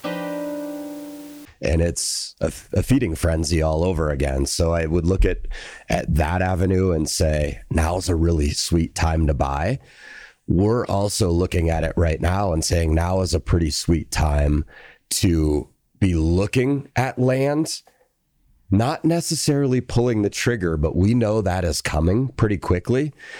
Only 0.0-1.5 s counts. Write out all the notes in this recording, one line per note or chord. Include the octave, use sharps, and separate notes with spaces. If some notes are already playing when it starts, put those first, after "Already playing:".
F3 D4 D#4 G4 B4 D#5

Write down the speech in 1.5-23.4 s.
and it's a, a, feeding frenzy all over again. So I would look at at that avenue and say now's a really sweet time to buy. We're also looking at it right now and saying now is a pretty sweet time to be looking at land not necessarily pulling the trigger, but we know that is coming pretty quickly.